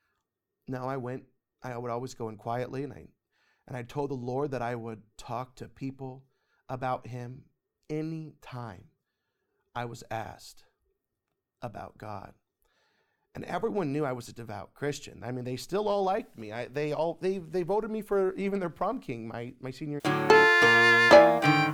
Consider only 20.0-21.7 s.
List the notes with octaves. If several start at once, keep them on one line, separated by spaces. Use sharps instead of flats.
A2 D3 F#3
F4 A4
A#2 A#4
E2 A#3 E4 D5 G#5
G#2 D3 D#3 G5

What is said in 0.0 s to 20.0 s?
Now I went, I would always go in quietly and I and I told the Lord that I would talk to people about him any time I was asked about God. And everyone knew I was a devout Christian. I mean, they still all liked me. I, they all they they voted me for even their prom king my my senior